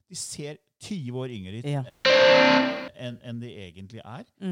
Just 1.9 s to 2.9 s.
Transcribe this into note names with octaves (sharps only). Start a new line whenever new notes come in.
C4 D4